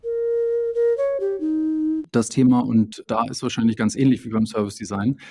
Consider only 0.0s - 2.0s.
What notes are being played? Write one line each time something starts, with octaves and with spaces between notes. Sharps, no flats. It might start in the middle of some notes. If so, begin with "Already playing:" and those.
A#4
A#4
C#5
G4
D#4